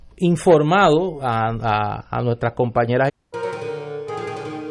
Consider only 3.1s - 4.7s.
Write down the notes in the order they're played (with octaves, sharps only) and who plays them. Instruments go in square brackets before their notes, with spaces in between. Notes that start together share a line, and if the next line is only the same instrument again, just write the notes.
[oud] F3 [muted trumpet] A#4
[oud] F#3
D#3
D3
[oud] D#3 [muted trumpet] G#4
[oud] F3
D#3
D3
D#3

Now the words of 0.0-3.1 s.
informado a, a- a nuestras compañeras